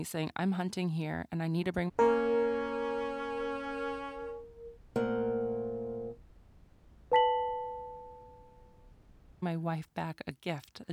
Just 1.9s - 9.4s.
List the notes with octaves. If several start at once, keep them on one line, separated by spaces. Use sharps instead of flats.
A#3 C#4 A#4
A#2 A3 A#3 A#4 C5 F#5
B4 A5 B6 F#7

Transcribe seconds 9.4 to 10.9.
my wife back a gift, a